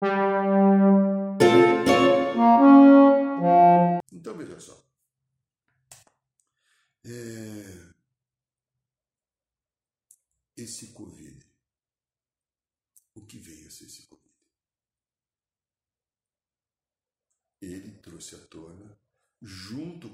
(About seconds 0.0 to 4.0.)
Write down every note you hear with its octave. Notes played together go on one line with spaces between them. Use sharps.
G3
C4 F4 A4
C4 F4 C#5
A#3
C#4
F3